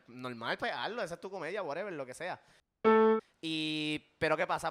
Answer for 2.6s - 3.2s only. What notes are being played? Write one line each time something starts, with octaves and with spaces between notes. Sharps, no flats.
A3 A4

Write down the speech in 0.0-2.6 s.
normal, pues hazlo, esa es tu comedia, whatever, lo que sea.